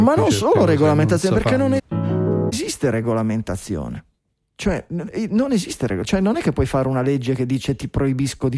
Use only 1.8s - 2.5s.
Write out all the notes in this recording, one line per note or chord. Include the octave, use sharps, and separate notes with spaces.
G#2 E3 A3 C#4 E4
D#4 F#4
G#3 B3